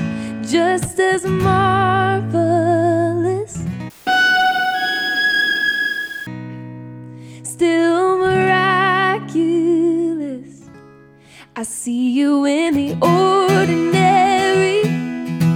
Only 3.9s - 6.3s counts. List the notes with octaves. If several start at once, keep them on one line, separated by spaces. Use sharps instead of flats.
F#5
G#6